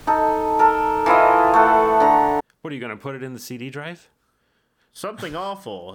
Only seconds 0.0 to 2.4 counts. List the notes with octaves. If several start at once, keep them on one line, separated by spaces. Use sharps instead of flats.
D#4 A4
A4 A#4
E3 E4 F4 D#5
A3 A4 F#5
D3 A#5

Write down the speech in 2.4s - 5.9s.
What are you going to put it in the CD drive?" Something awful.